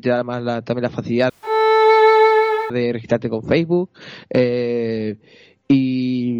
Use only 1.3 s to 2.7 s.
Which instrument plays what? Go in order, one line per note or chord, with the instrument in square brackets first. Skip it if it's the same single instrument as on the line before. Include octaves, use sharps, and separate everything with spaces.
[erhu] A4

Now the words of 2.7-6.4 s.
de registrarte con Facebook. Eh, y